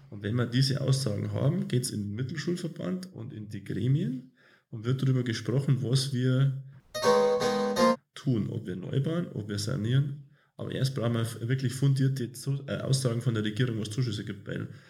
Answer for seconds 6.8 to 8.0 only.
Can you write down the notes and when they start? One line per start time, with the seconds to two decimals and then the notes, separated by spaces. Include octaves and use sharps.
6.95 D#5
7.02 D#3 G#3 B3 D#4 C#5
7.40 D#3 G#3 B3 D#4
7.76 F3 A#3 F4 D#5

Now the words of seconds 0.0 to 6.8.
Und wenn wir diese Aussagen haben, geht es in den Mittelschulverband und in die Gremien und wird darüber gesprochen, was wir